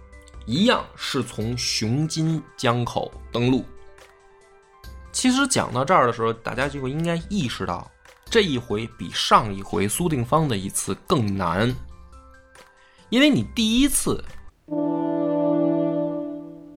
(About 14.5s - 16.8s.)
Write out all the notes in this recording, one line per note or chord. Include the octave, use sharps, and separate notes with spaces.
E3 D4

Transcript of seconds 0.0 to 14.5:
一样是从雄津江口登陆。其实讲到这儿的时候，大家就应该意识到。这一回比上一回苏定方的一次更难，因为你第一次，